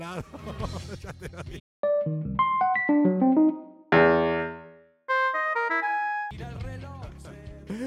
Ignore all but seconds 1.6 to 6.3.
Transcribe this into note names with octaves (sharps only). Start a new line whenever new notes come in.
D5
D#3
C2
C6
F#5
B6
D4
F#3
C4
D#4
E2
C5
D#5
A#4
E4
G#5